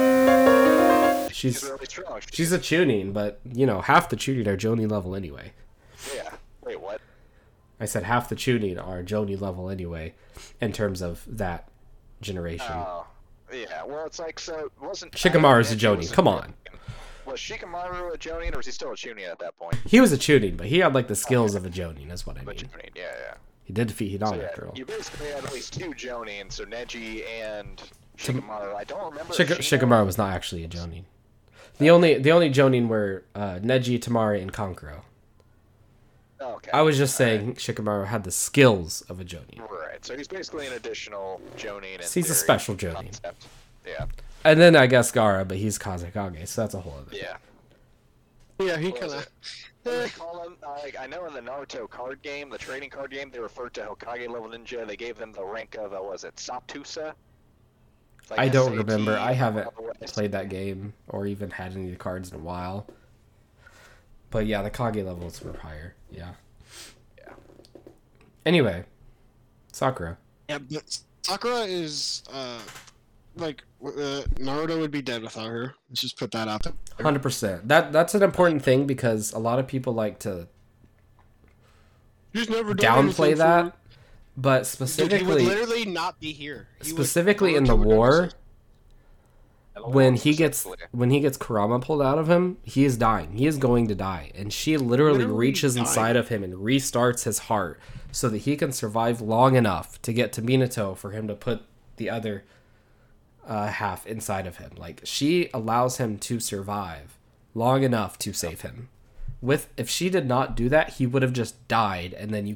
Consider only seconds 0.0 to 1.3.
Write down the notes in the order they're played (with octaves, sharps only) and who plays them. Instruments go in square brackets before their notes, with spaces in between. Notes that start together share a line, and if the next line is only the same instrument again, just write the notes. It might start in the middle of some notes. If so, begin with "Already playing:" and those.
Already playing: [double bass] C4 [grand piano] D#5 F#5
[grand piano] C#5 F5
A#4 C#5
D#4
F4
C5 D#5
C#5 F5